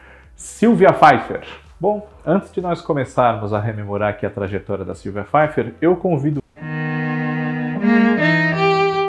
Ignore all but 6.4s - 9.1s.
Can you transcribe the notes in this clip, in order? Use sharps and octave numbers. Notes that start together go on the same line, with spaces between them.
D#3 B3
G#3 A#3
E3 D#4
G4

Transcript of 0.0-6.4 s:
Sylvia Pfeiffer. Bom, antes de nós começarmos a rememorar aqui a trajetória da Sylvia Pfeiffer, eu convido